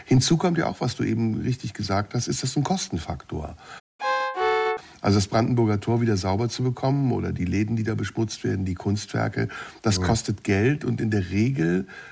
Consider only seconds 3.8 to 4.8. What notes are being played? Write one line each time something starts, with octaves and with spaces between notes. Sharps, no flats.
C5 G#5
F#4 A4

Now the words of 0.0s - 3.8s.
Hinzu kommt ja auch, was du eben richtig gesagt hast, ist das ein Kostenfaktor.